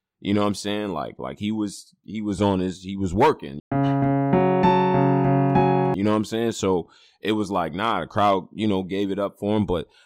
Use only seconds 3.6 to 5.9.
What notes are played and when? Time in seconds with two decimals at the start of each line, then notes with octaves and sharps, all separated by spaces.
3.72 C#3
4.02 C#3
4.33 F#3
4.63 F#3 A5
4.94 C#3
5.24 C#3
5.55 F#3 G#5